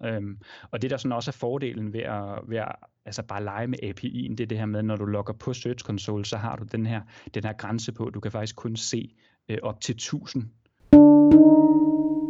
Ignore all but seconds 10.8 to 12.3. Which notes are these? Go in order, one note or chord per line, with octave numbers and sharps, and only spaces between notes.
D4
D#4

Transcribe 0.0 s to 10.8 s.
Øhm, og det, der sådan også er fordelen ved at, ved at altså bare lege med API'en, det er det her med, når du logger på Search Console, så har du den her, den her grænse på, du kan faktisk kun se øh, op til 1000,